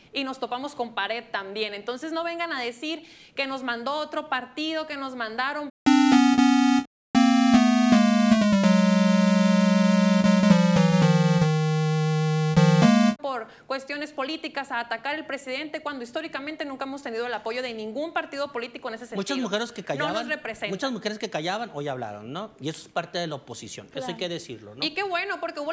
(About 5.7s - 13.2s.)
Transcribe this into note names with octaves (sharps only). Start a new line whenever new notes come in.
C4 D4
B3 C#4
B3 C#4
A#3 C4
A3 B3
G#3 A#3
A3
G#3
G3
F#3 G#3
F#3 G#3
G#3
F3 G3
E3 F#3
F#3
D#3 F3
D#3
D#3 F3
G#3 A#3